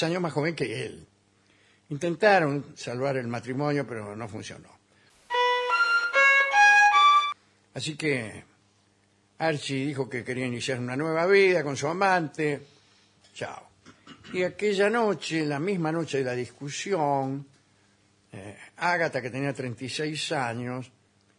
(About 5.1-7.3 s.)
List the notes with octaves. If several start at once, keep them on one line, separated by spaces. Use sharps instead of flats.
B4
F6
C#5
G#5
D6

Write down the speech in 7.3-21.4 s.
Así que Archie dijo que quería iniciar una nueva vida con su amante. Chao. Y aquella noche, la misma noche de la discusión, eh, Ágata, que tenía 36 años,